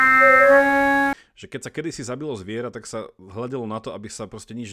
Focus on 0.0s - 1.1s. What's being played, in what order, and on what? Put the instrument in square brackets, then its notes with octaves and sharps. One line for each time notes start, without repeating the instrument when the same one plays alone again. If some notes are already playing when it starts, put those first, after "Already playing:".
Already playing: [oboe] C4
[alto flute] C#5
C5
C#5
[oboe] C#4